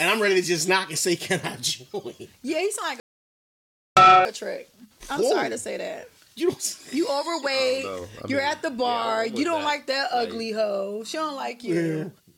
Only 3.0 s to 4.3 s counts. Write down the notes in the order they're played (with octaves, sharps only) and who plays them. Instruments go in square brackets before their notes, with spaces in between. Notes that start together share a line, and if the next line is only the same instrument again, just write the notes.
[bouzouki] F#3 [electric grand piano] E6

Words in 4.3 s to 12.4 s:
a trick. I'm Whoa. sorry to say that. You don't. You overweight. I don't know. I You're at the bar. I'm you don't that. like that Like- ugly hoe. She don't like you. Yeah.